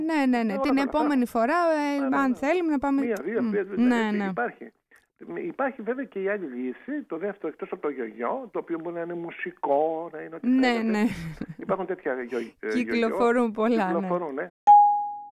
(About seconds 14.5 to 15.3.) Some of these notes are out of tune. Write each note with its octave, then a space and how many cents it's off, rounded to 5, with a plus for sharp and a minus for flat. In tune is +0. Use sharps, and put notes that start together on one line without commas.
G#5 -10